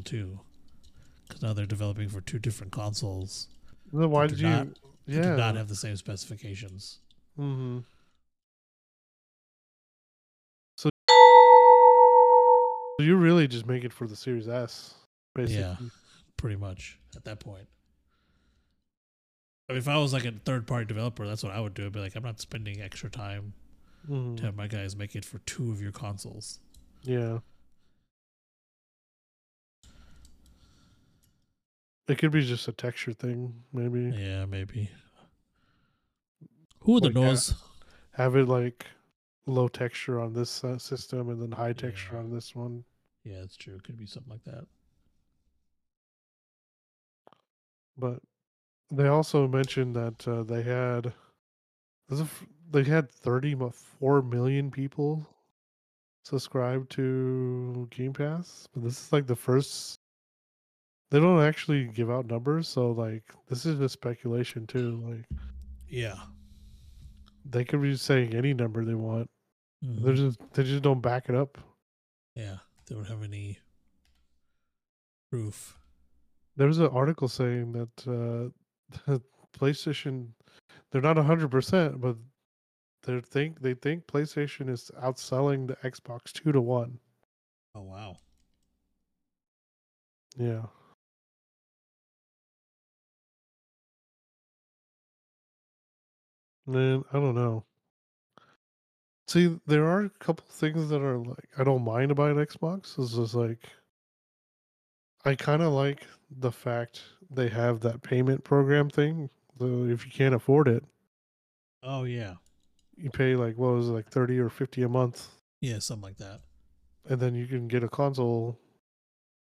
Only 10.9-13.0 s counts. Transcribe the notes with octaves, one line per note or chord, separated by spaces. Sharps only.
B4 A5 A#5